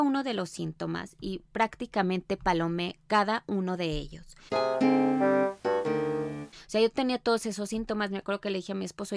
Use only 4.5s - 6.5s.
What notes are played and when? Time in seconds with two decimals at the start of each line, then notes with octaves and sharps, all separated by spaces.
4.52 C3 G#4 G#5
4.81 G#2 D3 C4
5.20 G3
5.65 G2 F#4
5.85 D2 D3 D#3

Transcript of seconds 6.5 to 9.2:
O sea, yo tenía todos esos síntomas, me acuerdo que le dije a mi esposo,